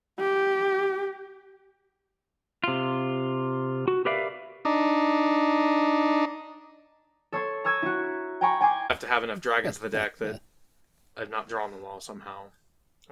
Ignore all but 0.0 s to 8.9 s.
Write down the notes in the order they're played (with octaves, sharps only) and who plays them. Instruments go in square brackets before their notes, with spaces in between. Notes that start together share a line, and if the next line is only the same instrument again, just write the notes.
[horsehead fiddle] G4
[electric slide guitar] C3 F4
F#4
G4 A#4 B4 D5 E5 F5
[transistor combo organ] D4 D#4
[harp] A4 C#5 C6
A#5 C#6 E6 G#6 D#7
E4 F#4
G5 G#5 A#5 B5 C#6
G5 G#5 C6 D6 G#6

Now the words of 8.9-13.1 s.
have to have enough dragons in the deck that I've not drawn them all somehow.